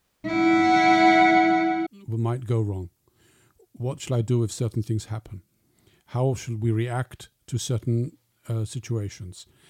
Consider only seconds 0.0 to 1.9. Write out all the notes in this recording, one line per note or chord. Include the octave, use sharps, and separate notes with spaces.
E4 F#5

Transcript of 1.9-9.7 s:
might go wrong. What shall I do if certain things happen? How should we react to certain uh, situations?